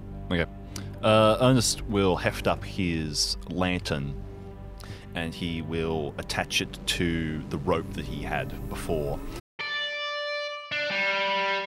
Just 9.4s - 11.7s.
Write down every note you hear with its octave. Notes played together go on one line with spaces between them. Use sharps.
D5
D4
G3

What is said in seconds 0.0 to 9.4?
Okay. Uh, Ernest will heft up his lantern and he will attach it to the rope that he had before,